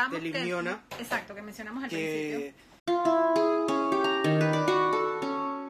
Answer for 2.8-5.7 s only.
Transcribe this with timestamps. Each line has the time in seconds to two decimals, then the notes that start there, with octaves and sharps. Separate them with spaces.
2.88 F4
3.05 E4
3.36 G#4
3.68 C#4
3.92 G4
4.04 A#5
4.24 D#3
4.41 B4
4.53 D5
4.68 F#4
4.93 A4
5.22 C#4